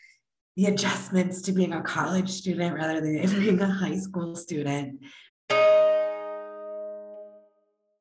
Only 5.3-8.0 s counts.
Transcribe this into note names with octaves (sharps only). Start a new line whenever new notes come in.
G#3 D#4 D#5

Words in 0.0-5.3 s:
the adjustments to being a college student rather than being a high school student.